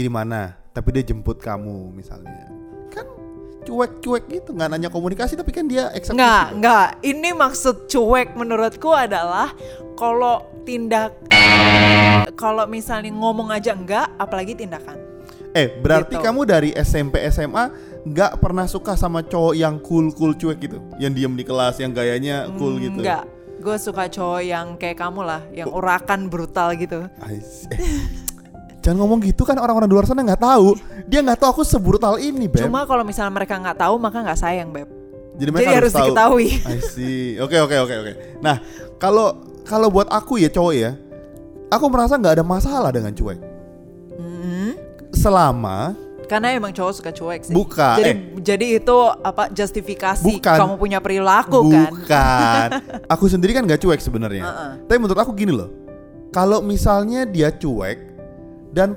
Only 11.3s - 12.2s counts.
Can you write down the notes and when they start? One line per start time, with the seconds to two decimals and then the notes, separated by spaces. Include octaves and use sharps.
11.32 G#2 F#5